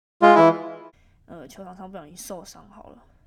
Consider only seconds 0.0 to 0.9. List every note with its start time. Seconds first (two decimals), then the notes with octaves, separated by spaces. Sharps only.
0.22 G#3 F4
0.35 E3 E4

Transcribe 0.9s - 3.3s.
呃球场上不小心受伤好了。